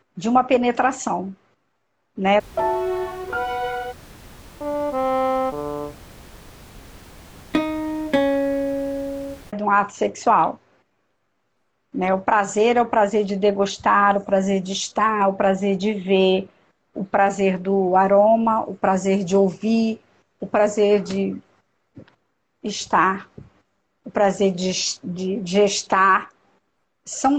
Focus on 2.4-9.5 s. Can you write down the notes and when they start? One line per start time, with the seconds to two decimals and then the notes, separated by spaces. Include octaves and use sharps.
2.57 F#4 E5 A5
3.33 B4 F#5 F6
4.61 D4
4.93 C4
5.52 D3
7.55 D#4
8.13 C#4